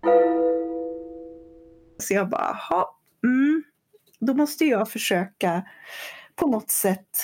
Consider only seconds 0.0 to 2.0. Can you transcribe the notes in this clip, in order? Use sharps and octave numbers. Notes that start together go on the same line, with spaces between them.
E4 F4 A4 B4 F5